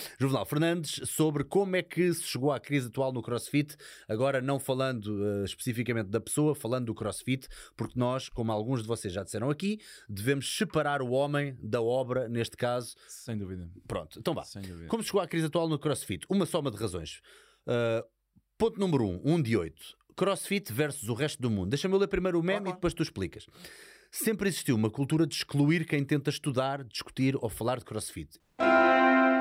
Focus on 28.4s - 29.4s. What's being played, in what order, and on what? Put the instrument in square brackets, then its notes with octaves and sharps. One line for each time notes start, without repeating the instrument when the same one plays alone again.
[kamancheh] C4 [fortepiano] E4 F4